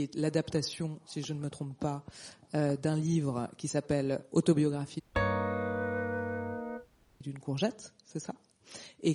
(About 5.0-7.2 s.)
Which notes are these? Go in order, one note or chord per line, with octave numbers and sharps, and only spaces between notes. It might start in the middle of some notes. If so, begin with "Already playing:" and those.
G2 A#3 D#4 B4 C#5